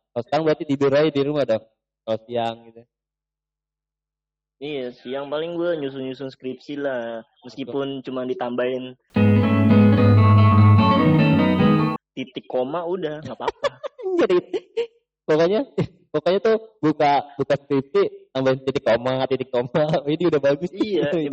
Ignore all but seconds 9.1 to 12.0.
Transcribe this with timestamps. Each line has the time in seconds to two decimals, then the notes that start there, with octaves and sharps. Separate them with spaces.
9.16 G#2 G#3 B3
9.36 B3
9.43 G#2 A3 C#4
9.70 G#2 G#3 B3
9.92 C#4
9.97 G#2 G#3 B3
10.17 A3
10.24 G#2
10.38 A3
10.51 G#2
10.58 A3
10.78 F#2 A3 C#4
10.91 C#4
10.98 B3 D#4
11.05 D#3
11.14 D#4
11.19 A3 C#4
11.32 F#2
11.39 B3 D#4
11.59 D#3 G#3 B3
11.79 A3